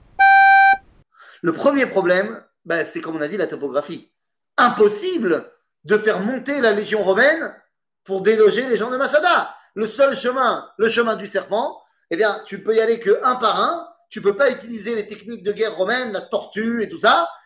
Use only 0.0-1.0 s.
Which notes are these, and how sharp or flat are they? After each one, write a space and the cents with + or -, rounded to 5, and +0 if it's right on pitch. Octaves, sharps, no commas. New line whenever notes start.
G5 -5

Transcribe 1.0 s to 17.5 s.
Le premier problème, ben, c'est comme on a dit, la topographie. Impossible de faire monter la légion romaine pour déloger les gens de Masada. Le seul chemin, le chemin du serpent, eh bien, tu peux y aller que un par un. Tu peux pas utiliser les techniques de guerre romaine, la tortue et tout ça.